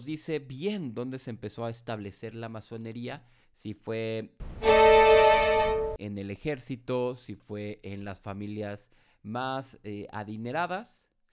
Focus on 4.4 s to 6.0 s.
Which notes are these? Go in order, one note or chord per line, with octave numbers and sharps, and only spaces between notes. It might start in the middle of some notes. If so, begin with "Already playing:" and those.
A3 A4 D5 D#5